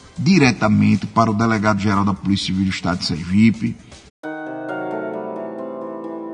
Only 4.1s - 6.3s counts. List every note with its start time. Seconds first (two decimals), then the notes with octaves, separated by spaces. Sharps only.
4.23 D#3 F#5
4.46 C3
4.69 F#3 F5
4.91 A3
5.13 G3
5.36 E3
5.58 C4
5.81 E3
6.04 E3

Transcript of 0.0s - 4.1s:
diretamente, para o delegado-geral da Polícia Civil do Estado de Sergipe,